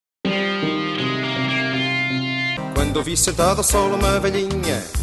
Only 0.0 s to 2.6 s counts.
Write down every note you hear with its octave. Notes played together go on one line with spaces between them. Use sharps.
F3 G3
D#3
C3 G#3
A#3
C3
A#3
C3 F4
C3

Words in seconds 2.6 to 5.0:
Quando vi sentada ao sol uma velhinha